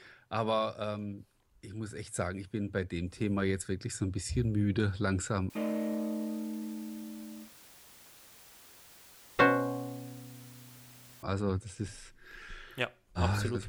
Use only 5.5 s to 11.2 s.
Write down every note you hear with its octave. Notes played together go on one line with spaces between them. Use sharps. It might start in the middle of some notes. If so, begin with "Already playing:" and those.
A3 D#4 A#4 D5 D#5
B2 C#4 F#4 C5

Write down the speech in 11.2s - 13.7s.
Also das ist. Ja, ah, absolut.